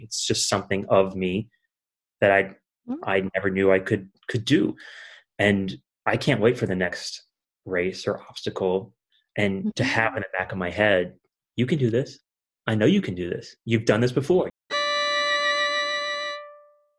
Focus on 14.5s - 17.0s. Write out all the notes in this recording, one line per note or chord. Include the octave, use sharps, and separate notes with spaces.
D5 B6